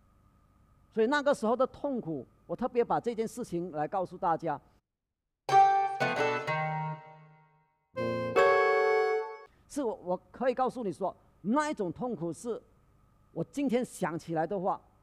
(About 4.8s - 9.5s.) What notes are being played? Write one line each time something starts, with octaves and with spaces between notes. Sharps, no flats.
G4 A4 G5
F3 A3 B3
B2 D4 F#4 A4
D#3
F2 A#2 C5
G4 A4 A#4 C#5 F#5 C#6 E6 G#6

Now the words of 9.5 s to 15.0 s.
是我我可以告诉你说，那一种痛苦是，我今天想起来的话，